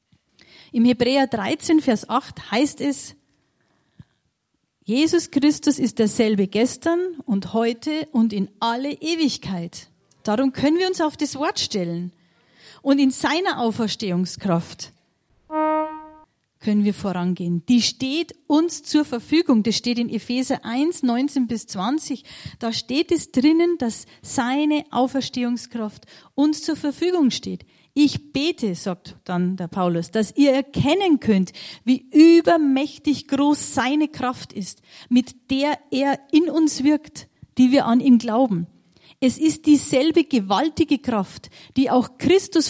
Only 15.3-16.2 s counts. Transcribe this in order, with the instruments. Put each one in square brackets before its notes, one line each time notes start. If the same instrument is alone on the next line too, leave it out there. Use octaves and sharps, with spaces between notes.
[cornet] D#4